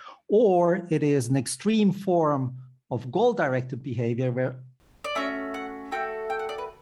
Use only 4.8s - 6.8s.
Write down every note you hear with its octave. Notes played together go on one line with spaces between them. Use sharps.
D5
A3 C#4 F#4 E5
F#5
A3 C#4 F#4 A4 G5
G5
F#5
D5
B4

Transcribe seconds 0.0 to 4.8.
Or it is an extreme form of goal directed behavior where